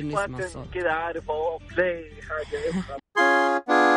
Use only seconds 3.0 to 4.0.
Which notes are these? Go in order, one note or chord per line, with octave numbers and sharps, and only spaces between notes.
C#4 F4 G#4 C6
B3 D4 F4 G#4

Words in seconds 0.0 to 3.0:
إنه يسمع الصوت. كذا عارف أو play حاجة